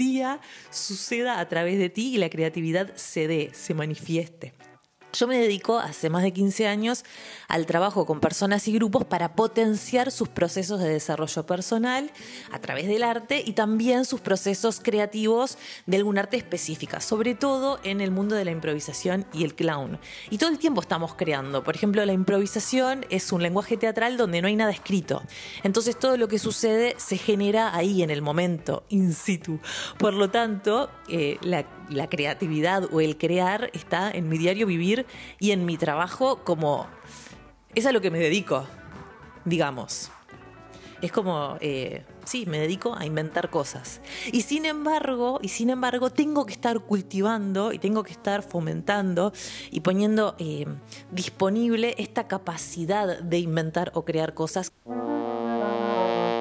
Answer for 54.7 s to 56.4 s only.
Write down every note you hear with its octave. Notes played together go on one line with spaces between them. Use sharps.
A#2 B3
D4
B3
A#3
G#3
G#3
F#3
F3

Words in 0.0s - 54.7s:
día suceda a través de ti y la creatividad se dé, se manifieste. Yo me dedico hace más de 15 años al trabajo con personas y grupos para potenciar sus procesos de desarrollo personal a través del arte y también sus procesos creativos de algún arte específica, sobre todo en el mundo de la improvisación y el clown. Y todo el tiempo estamos creando. Por ejemplo, la improvisación es un lenguaje teatral donde no hay nada escrito. Entonces todo lo que sucede se genera ahí en el momento, in situ. Por lo tanto, eh, la, la creatividad o el crear está en mi diario vivir y en mi trabajo como es a lo que me dedico, digamos. Es como, eh, sí, me dedico a inventar cosas. Y sin embargo, y sin embargo, tengo que estar cultivando y tengo que estar fomentando y poniendo eh, disponible esta capacidad de inventar o crear cosas